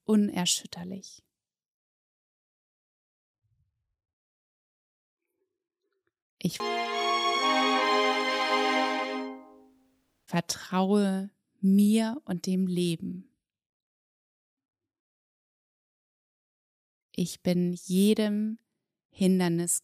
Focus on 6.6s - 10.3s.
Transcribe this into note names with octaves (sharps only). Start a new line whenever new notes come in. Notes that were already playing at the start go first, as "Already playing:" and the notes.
Already playing: A#3 F4 G#4 C6
C#6
C4 D#4 G#4
C6
C4 D#4 G#4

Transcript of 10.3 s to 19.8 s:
vertraue mir und dem Leben. Ich bin jedem Hindernis